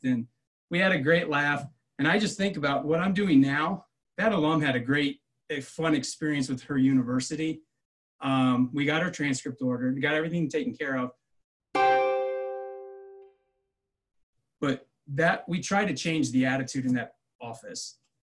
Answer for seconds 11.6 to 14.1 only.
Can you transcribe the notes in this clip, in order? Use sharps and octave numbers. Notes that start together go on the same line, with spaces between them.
G4 C5 G5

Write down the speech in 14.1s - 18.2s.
But that we tried to change the attitude in that office.